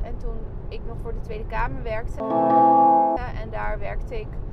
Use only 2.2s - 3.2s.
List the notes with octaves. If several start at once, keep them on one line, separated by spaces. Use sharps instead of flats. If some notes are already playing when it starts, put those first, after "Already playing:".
Already playing: C3 A3
E3
E3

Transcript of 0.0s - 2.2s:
En toen ik nog voor de Tweede Kamer werkte.